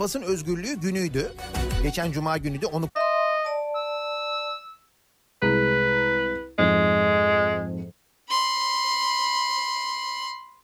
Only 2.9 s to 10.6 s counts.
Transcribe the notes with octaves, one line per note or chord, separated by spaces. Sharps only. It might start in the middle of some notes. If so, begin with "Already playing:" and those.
D#5 E5 C6
D5 A5
E6
C2 G#3 B4 A#5
F2 G#2 G#3
B5 C6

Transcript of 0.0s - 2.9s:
Basın Özgürlüğü günüydü. Geçen cuma günü de onu